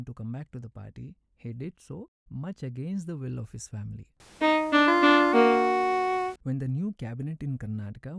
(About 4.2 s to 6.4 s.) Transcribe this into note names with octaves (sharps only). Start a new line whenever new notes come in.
D#4
D4
F4
D4
A#3 F#4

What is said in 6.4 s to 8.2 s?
When the new cabinet in Karnataka